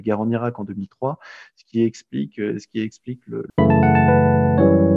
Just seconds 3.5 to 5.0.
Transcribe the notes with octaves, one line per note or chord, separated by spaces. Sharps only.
F#2 C#3 E3 A3 B5
A5
F#5
A5
B4
F#2 E3 G3 C#5